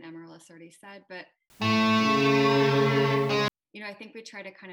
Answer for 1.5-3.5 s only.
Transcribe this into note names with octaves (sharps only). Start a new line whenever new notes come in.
A2 A3
C#3
G#3